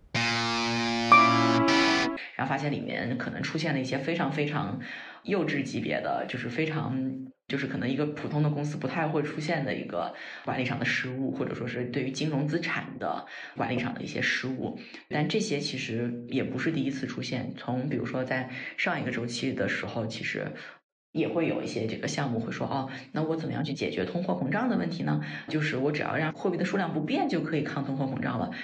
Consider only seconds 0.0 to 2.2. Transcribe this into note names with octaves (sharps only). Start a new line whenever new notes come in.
A#2
C#4 E4 D6
B3 G4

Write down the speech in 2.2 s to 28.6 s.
然后发现里面可能出现了一些非常非常幼稚级别的，就是非常就是可能一个普通的公司不太会出现的一个管理上的失误，或者说是对于金融资产的管理上的一些失误。但这些其实也不是第一次出现，从比如说在上一个周期的时候，其实。也会有一些这个项目会说哦，那我怎么样去解决通货膨胀的问题呢？就是我只要让货币的数量不变就可以抗通货膨胀了。